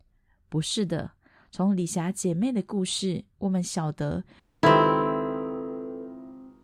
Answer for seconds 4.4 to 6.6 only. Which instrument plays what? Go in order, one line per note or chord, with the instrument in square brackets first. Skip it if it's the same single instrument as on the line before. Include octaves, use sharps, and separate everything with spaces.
[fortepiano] C#2 C3 D#3 [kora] C4 E4 [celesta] A4 B4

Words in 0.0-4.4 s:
不是的。从李霞姐妹的故事，我们晓得